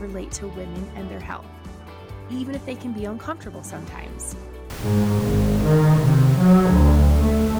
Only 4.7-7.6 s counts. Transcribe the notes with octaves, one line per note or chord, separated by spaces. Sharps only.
G#2
G#1
D#3
C3
F#3
D2
A3